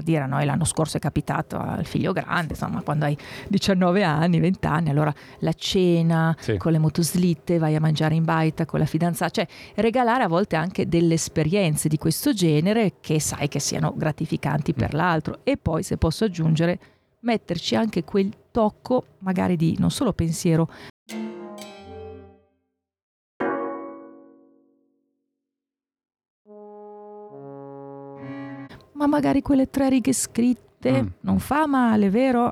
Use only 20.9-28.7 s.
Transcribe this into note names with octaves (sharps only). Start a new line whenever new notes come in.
G#2 D#3 F3 A3
G#3
G3 G5
F2
A#3 C#4 E4 F#4 B4
G#3
C#3
C3 C#4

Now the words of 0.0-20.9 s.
dire a noi l'anno scorso è capitato al figlio grande, insomma quando hai 19 anni, 20 anni, allora la cena sì. con le motoslitte, vai a mangiare in baita con la fidanzata, cioè regalare a volte anche delle esperienze di questo genere che sai che siano gratificanti per mm. l'altro e poi se posso aggiungere metterci anche quel tocco magari di non solo pensiero,